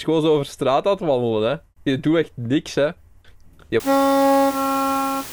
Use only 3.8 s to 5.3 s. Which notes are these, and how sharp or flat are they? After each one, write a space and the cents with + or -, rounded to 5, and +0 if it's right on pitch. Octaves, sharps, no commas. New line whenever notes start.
C#4 -15
C#4 -35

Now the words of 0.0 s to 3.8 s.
gewoon zo over straat aan het wandelen, hè. Je doet echt niks, hè. Je